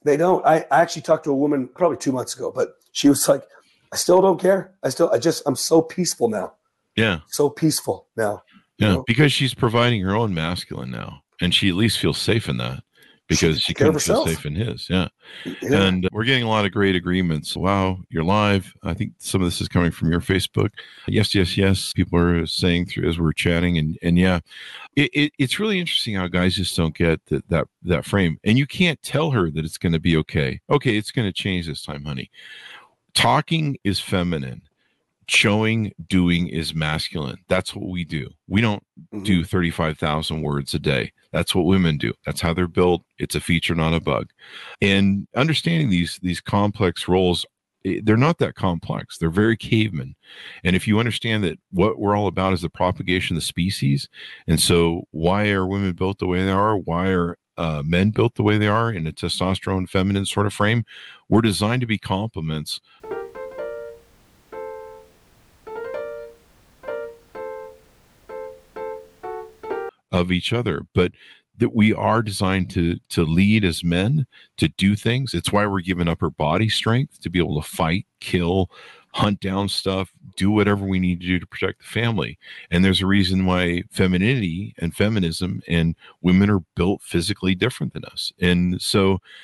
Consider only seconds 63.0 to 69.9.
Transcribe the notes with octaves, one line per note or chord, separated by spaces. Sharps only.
A4
G4 A#4
A4 C5
C5
A#4 D5
A4 C5
A4
A#4
C5
A#4 D5
C5
A#4 D5
A4 C5
A4 C5
A4 C5
F#4 A4
A4
G4 A#4